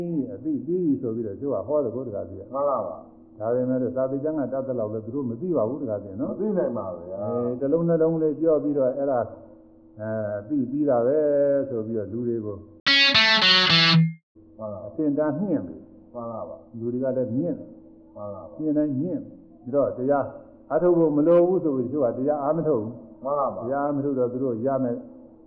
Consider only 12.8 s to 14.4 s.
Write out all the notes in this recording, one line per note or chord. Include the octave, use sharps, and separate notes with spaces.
C#4
A3
F#3
E3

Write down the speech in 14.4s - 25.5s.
မှန်လားအစဉ်တန်းနှင့်ပြီမှန်လားပါလူတွေကလည်းမြင့်တယ်မှန်လားပါမြင့်တိုင်းမြင့်ပြီးတော့တရားအထုတ်ဖို့မလိုဘူးဆိုပြီးတချို့ကတရားအားမထုတ်ဘူးမှန်လားပါတရားအားမထုတ်တော့သူတို့ရမယ်